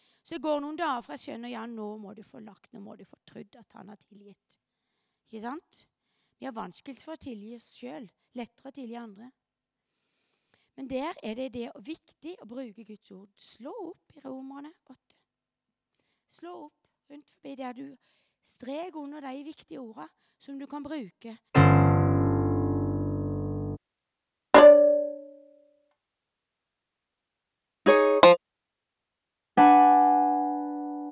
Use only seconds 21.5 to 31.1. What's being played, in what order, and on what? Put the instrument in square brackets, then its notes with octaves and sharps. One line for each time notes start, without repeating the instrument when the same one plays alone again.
[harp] G1 D3 C#4 A4 C5 E7
[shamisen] D4 C#5 D5
[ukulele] D#4 G#4 C#5
[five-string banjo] F3
[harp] D4 B4 D5 F#5 G#5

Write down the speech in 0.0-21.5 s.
Så går noen dager fra jeg skjønner ja, nå må du få lagt, nå må du få trodd at han har tilgitt. Ikke sant? Vi har vanskelig for å tilgi oss sjøl. Lettere å tilgi andre. Men der er det, det viktig å bruke Guds ord. Slå opp i Romerne 8. Slå opp rundt forbi der du strek under de viktige ordene som du kan bruke